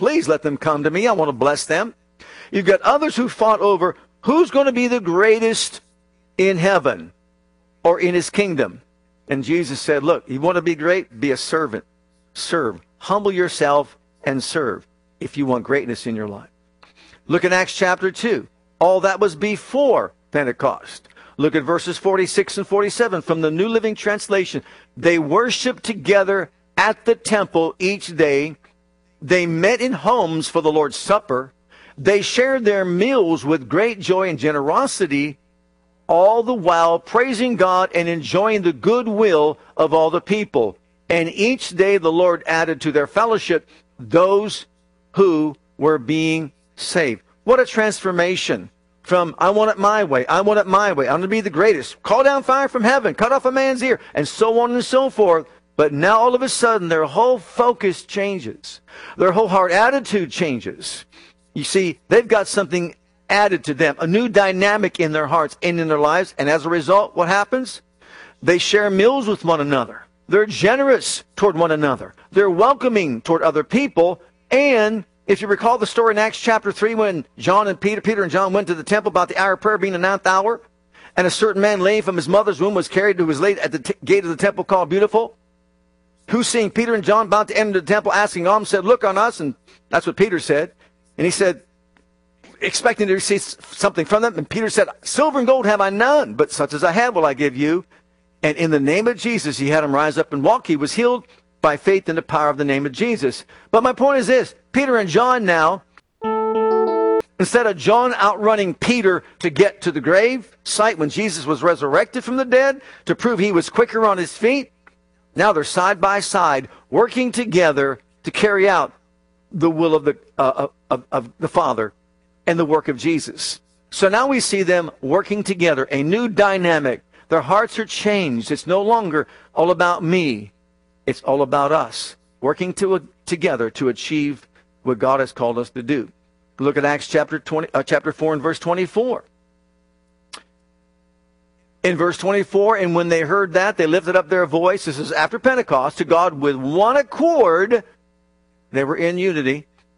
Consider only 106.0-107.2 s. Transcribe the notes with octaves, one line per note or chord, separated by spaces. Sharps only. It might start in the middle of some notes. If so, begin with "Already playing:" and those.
A3 A4
A3 A4
F#4
E4 A4